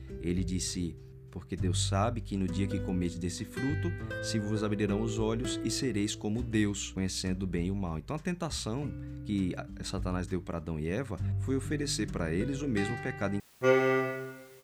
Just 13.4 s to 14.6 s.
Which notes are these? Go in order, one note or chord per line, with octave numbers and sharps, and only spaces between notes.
C3